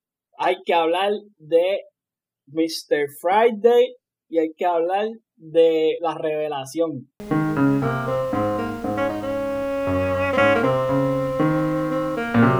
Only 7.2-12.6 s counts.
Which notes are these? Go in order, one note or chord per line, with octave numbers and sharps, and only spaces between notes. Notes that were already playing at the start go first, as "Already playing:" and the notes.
Already playing: G#3
D#3
C#3
C3 A#3
C4
G#2 C4
A#3
G#2 C4
C#4
D#4
C#4
F#2
C4
G#2 C#4
A#3
C3 C4
C#3
D#3
C4
A#3
A#2
C3 F#3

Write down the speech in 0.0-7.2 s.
Hay que hablar de Mr. Friday y hay que hablar de la revelación.